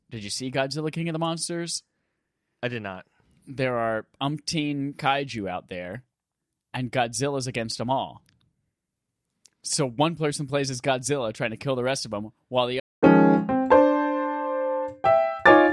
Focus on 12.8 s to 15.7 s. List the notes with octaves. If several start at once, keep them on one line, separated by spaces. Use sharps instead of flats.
D#3 F3 G#3 C#4
C4
D4 C5 A5
E5 G5
D#4 F4 C#5 G#5 D6 A6